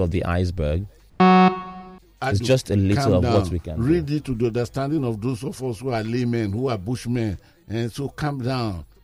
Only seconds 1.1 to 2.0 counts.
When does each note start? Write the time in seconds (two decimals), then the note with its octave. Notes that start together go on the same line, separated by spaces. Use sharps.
1.20 F#3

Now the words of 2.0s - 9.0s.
It's just a little of down. what we can do. read it to the understanding of those of us who are laymen, who are bushmen, and so calm down,